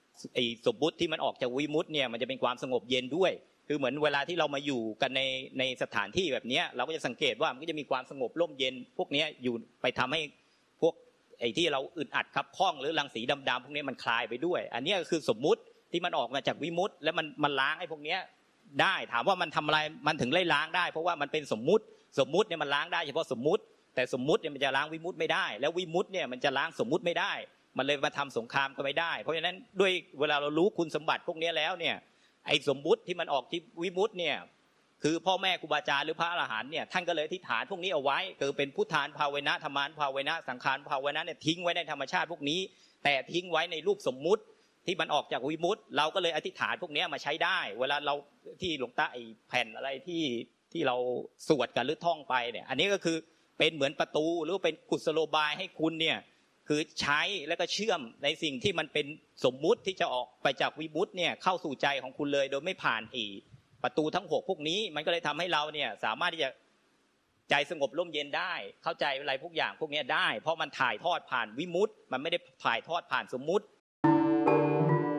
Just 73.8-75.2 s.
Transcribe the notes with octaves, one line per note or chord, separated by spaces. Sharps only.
D3 E4
D3 G4 A#4 D5 A5
E3
D3 F4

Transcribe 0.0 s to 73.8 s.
ไอ้สมมุติที่มันออกจากวิมุติเนี่ยมันจะเป็นความสงบเย็นด้วยคือเหมือนเวลาที่เรามาอยู่กันในในสถานที่แบบนี้เราก็จะสังเกตว่ามันก็จะมีความสงบร่มเย็น พวกนี้อยู่ไปทำให้พวกไอ้ที่เราอึดอัดคับข้องหรือรังสีดำๆพวกนี้มันคลายไปด้วย อันนี้ก็คือสมมุติที่มันออกมาจากวิมุตต์แล้วมันมันล้างไอ้พวกนี้ได้ถามว่ามันทำอะไรมันถึงไล่ล้างได้ เพราะว่ามันเป็นสมมุติสมมุติเนี่ยมันล้างได้เฉพาะสมมุติแต่สมมุติเนี่ยมันจะล้างวิมุตต์ไม่ได้ แล้ววิมุตต์เนี่ยมันจะล้างสมมุติไม่ได้มันเลยมาทำสงครามก็ไม่ได้ เพราะฉะนั้นด้วยเวลาเรารู้คุณสมบัติพวกนี้แล้วเนี่ยไอ้สมมุติที่มันออกที่วิมุตต์เนี่ยคือพ่อแม่ครูบาอาจารย์หรือพระอรหันต์เนี่ยท่านก็เลยที่ฐานพวกนี้เอาไว้คือเป็นพุทธานภาวนะธรรมานภาวนะสังขารภาวนะเนี่ยทิ้งไว้ในธรรมชาติพวกนี้แต่ทิ้งไว้ในรูปสมมุติที่มันออกจากวิมุตต์เราก็เลยอธิษฐานพวกนี้มาใช้ได้ เวลาเราที่หลวงตาไอ้แผ่นอะไรที่ที่เราสวดกันหรือท่องไปเนี่ย อันนี้ก็คือเป็นเหมือนประตูหรือเป็นกุศโลบายให้คุณเนี่ยคือใช้แล้วก็เชื่อมในสิ่งที่มันเป็นสมมุติที่จะออกไปจากวิมุตต์เนี่ยเข้าสู่ใจของคุณเลย โดยไม่ผ่านอีประตูทั้งหกพวกนี้ มันก็เลยทำให้เราเนี่ยสามารถที่จะใจสงบร่มเย็นได้ เข้าใจอะไรพวกอย่างพวกนี้ได้ เพราะมันถ่ายทอดผ่านวิมุตต์มันไม่ได้ถ่ายทอดผ่านสมมุติ